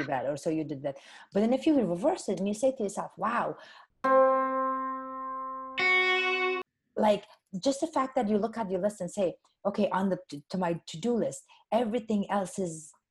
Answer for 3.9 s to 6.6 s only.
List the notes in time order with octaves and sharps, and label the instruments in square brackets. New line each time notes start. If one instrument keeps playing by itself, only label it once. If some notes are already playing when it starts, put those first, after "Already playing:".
[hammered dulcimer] C4
[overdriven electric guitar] F#4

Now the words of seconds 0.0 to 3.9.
your bed, or so you did that. But then if you reverse it and you say to yourself, "Wow,"